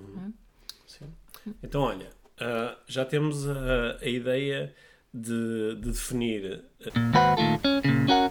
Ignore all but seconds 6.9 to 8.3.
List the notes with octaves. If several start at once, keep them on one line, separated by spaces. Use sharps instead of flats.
A#2
D#2 G#2 F#4 B4 C5 F#5
A#2 D#3 A3 F4 A4
C#4
A#2 C#3
C#4 F#4 A#4 F#5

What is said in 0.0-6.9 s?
Hum? sim. então olha uh, já temos a, a ideia de, de definir